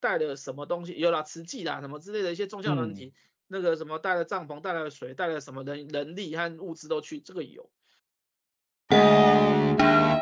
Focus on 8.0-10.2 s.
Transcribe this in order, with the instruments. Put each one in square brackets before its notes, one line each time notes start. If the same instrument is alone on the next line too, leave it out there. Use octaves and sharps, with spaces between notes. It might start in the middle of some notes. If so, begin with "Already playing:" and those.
[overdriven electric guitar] D2 [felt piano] G#3 [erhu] D#5 [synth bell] F#5
[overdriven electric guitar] D#2 [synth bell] D4 [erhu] E5